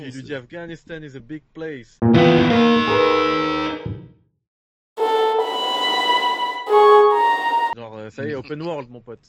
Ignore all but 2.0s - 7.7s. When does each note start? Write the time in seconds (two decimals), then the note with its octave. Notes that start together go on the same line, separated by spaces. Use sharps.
2.02 A#2
2.14 D#2 E3 B3 F4 G5
2.50 A#3 D#4 F5
2.88 G#4 A#4 B4
5.00 A4
5.44 B5
6.69 G#4 C#6
7.14 A#5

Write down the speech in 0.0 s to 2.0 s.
Et puis il lui dit Afghanistan is a big place.